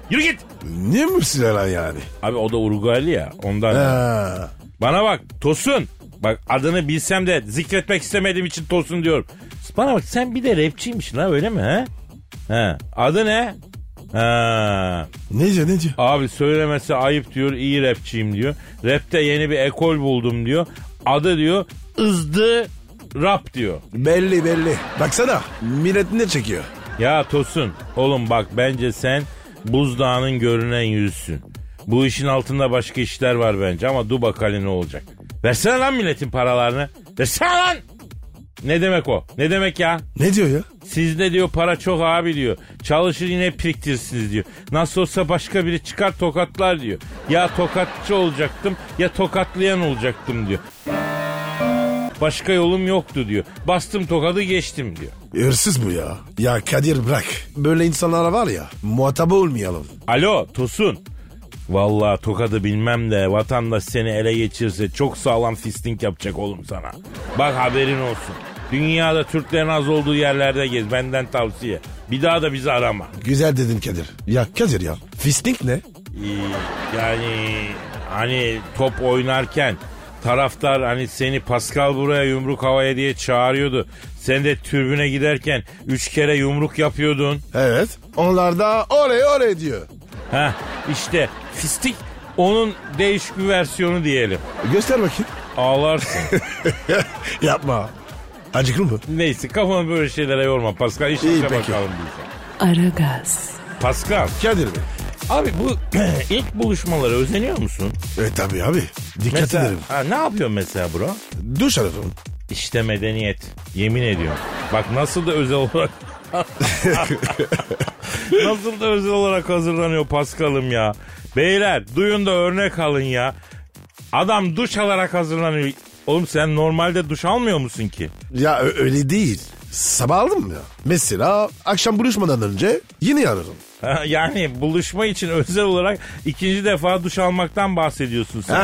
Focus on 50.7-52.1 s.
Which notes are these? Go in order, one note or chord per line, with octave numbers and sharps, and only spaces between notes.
D#3 G#3 D4 D5 E5
B3 D5 F5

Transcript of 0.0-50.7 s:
Yürü git. Ne müslüman yani? Abi o da Uruguaylı ya ondan. Ha. Bana bak Tosun. Bak adını bilsem de zikretmek istemediğim için Tosun diyorum. Bana bak sen bir de rapçiymişsin ha öyle mi ha? Ha. Adı ne? Ha. Ne diyor ne diyor? Abi söylemesi ayıp diyor iyi rapçiyim diyor. Rapte yeni bir ekol buldum diyor. Adı diyor ızdı rap diyor. Belli belli. Baksana millet ne çekiyor? Ya Tosun oğlum bak bence sen buzdağının görünen yüzsün. Bu işin altında başka işler var bence ama dur bakalım ne olacak. Versene lan milletin paralarını. Versene lan. Ne demek o? Ne demek ya? Ne diyor ya? Sizde diyor para çok abi diyor. Çalışır yine biriktirirsiniz diyor. Nasıl olsa başka biri çıkar tokatlar diyor. Ya tokatçı olacaktım ya tokatlayan olacaktım diyor.